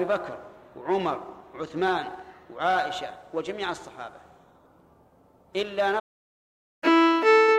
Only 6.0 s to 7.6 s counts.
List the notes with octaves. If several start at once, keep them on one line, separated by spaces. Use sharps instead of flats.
E4
A4